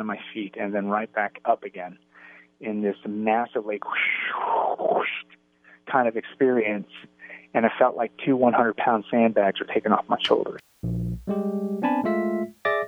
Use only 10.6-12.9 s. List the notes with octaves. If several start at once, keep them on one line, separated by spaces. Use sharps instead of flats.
A#1
G3 G#3 G4
B3 C4 D4 G#5 A5 B5
G#3 A3 F4 E5 B6
G#4 D5 E5 D6 A6 A#6